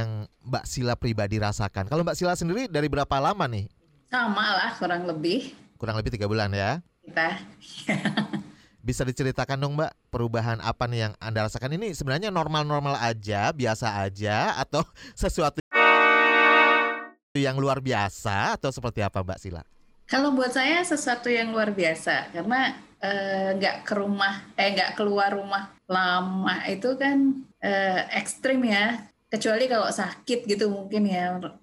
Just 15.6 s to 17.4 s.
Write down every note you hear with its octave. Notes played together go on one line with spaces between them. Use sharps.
A#3 D4 D#4 F#4